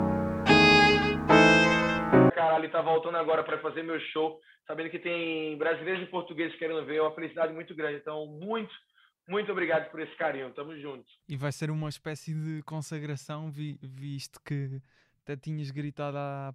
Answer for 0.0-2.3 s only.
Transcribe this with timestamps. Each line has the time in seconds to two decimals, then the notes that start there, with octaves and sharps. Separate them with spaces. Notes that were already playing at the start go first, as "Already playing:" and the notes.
Already playing: F#2 D#3 F#3 A3
0.46 E2 D#3 A3 G#4
1.29 E3 A3 D#4 A4 C5
2.12 C3 F#3 C4 D#4 F#4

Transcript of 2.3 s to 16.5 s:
caralho e tá voltando agora para fazer meu show, sabendo que tem brasileiros e portugueses querendo ver, é uma felicidade muito grande. Então, muito, muito obrigado por esse carinho. Tamo junto. E vai ser uma espécie de consagração, vi- visto que até tinhas gritado à